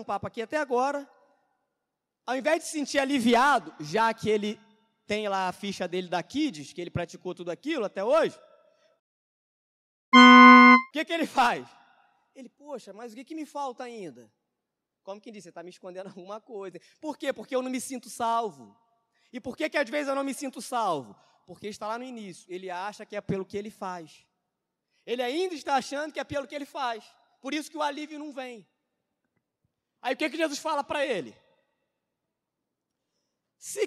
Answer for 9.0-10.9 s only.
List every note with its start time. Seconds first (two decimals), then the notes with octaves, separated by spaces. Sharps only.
10.13 B3 C6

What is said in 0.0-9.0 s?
papo aqui até agora. Ao invés de se sentir aliviado, já que ele tem lá a ficha dele da Kids, que ele praticou tudo aquilo até hoje, o